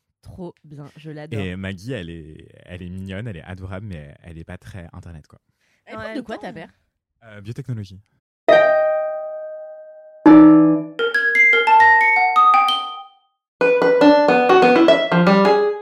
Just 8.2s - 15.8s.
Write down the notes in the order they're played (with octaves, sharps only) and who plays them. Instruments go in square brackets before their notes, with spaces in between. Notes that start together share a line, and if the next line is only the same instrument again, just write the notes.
[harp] D#5 G5 [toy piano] E5
[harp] E3 D5 [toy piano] D#4
[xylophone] A#4
G#6
C7
A#4
A5
A#6
C#7
F#5
D#6
G5
G7
[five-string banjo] B4
B4
D4
B3
F#4
B3
E4
E5
F3
G3
G#4